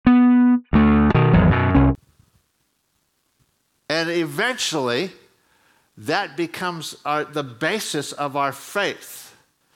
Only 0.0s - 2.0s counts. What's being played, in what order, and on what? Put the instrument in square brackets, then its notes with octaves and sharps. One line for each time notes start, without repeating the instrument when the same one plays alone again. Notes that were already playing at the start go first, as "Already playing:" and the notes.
[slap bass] B3
D2 A3
B2 D#3
G#1 E2 F#3
F#2 B2
C2 C#4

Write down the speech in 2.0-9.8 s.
And eventually, that becomes our, the basis of our faith.